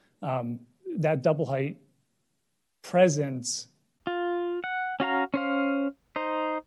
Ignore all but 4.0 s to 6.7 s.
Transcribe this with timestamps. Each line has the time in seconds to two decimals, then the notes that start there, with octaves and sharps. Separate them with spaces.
4.07 F4
4.64 F#5
5.00 C#4 F#4 F5 A#5
5.34 C#4 C5 F5
6.16 D#4 C5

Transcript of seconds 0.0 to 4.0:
um, that double height presence